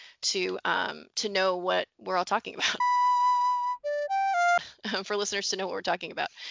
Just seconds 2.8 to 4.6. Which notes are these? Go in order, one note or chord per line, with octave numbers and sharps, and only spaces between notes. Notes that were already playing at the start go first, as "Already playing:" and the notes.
Already playing: B5
D5
G5
F5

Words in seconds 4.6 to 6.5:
about, for listeners to know what we're talking about.